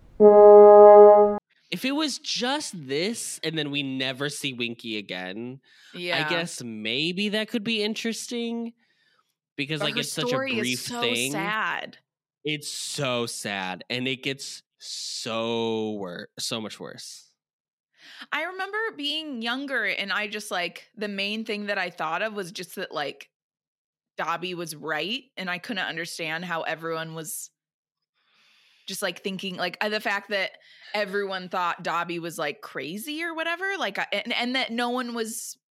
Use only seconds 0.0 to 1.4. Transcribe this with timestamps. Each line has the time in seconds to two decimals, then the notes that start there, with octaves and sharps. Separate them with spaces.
0.22 G#3